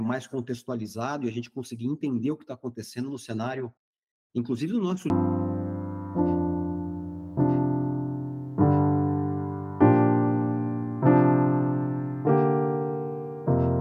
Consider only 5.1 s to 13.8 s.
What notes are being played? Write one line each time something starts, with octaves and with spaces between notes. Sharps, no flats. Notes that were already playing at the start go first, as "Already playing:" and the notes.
Already playing: G2 F3 C4
F2 F3 D4
C3 F3 D4
G2 D3 G3
A#2 F3 D4 G4
C3 F3 D4
D3 A#3 G4
F2 C3 A#3 F4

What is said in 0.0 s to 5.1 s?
mais contextualizado e a gente conseguir entender o que está acontecendo no cenário, inclusive no nosso